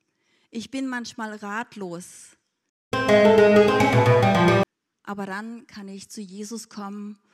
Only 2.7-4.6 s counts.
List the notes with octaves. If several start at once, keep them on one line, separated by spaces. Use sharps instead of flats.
C4
G#3
A4
G#3
G#4
C4
C#4
B2
B2
G3
F3
G3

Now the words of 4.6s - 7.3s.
aber dann kann ich zu Jesus kommen